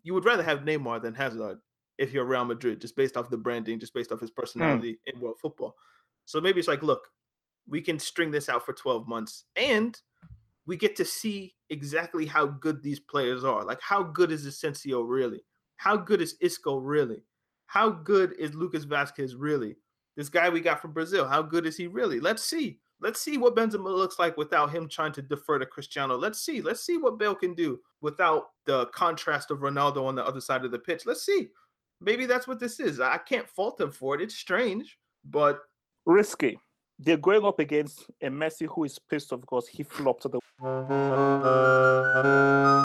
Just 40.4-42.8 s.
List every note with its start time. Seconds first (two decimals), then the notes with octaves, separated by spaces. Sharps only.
40.61 C3 A5
40.89 C#3 A#5
41.10 C3
41.15 C#3 C#6
41.42 C3 D#6
41.63 F6
41.83 F6
42.03 F#6
42.14 C3
42.23 C#3 F6
42.64 D#6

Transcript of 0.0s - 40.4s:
You would rather have Neymar than Hazard if you're Real Madrid, just based off the branding, just based off his hmm. personality in world football. So maybe it's like, look, we can string this out for 12 months and we get to see exactly how good these players are. Like, how good is Asensio really? How good is Isco really? How good is Lucas Vazquez really? This guy we got from Brazil, how good is he really? Let's see. Let's see what Benzema looks like without him trying to defer to Cristiano. Let's see. Let's see what Bale can do without the contrast of Ronaldo on the other side of the pitch. Let's see. Maybe that's what this is. I can't fault him for it. It's strange, but Risky. They're going up against a Messi who is pissed off because he flopped at the